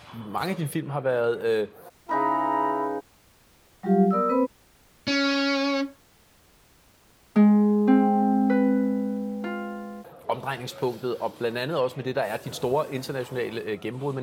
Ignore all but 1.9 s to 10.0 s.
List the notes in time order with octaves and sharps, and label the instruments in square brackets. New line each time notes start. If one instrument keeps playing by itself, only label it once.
[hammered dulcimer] C#3 D#4 B4 [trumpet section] E4 A#5 B5
[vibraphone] F#3 G3 F4 G4 F5
B3 A#4 D5 D#6 E6
A#3 C4 B4 C5 B5
[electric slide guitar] C#4
[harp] G#3
C4
B4
F4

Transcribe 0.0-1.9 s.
mange af dine film har været øh,